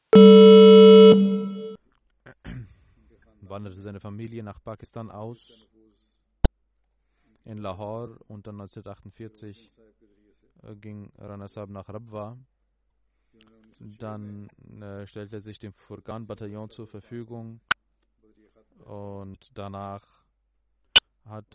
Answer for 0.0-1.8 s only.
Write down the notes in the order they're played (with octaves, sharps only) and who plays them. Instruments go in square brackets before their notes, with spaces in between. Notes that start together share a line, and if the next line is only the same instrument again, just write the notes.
[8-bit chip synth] G3 A4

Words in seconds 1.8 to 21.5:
wanderte seine Familie nach Pakistan aus, in Lahore und dann 1948 äh, ging Rana Sahib nach Rabwa. Dann äh, stellte er sich dem Furqan-Bataillon zur Verfügung und danach hat